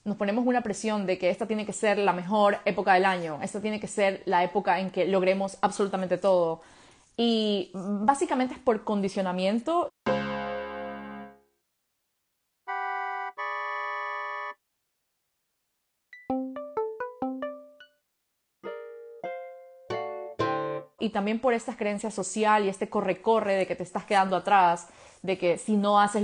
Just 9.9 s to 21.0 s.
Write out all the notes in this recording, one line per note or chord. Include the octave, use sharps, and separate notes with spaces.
C#2 C5
G4 F#5 B5
G#4 D5 B5 C#6
B6
C4
D5
A4
B4
C4
D5
F#6
G#4 A#4 D5
C5 F5
F#4 A4 D5 F5
D3 C4 E4 G4